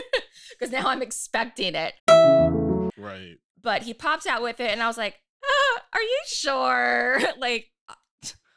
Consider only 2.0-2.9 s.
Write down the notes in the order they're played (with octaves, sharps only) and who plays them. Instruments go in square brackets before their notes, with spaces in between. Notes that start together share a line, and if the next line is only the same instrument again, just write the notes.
[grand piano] E3 [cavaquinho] E5
[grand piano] C#3
E2
A3
F#3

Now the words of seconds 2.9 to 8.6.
Right. But he pops out with it and i was like ah, are you sure? Like